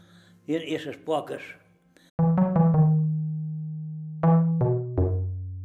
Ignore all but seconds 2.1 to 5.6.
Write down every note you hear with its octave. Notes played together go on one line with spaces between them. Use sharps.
E3
F#3
E3
D#3
E3
B2
F#2